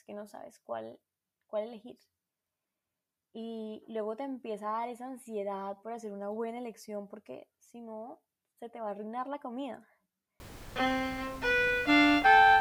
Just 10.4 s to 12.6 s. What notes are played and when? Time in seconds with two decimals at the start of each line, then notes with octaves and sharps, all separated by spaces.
10.76 C4
11.42 B4
11.88 D4 F5
12.24 A4 G5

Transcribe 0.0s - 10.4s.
que no sabes cuál, cuál elegir. Y luego te empieza a dar esa ansiedad por hacer una buena elección porque si no, se te va a arruinar la comida.